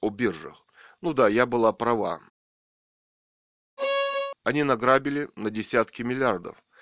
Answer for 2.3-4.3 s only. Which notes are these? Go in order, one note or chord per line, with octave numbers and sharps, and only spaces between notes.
C#5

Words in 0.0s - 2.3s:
о биржах. Ну да, я была права.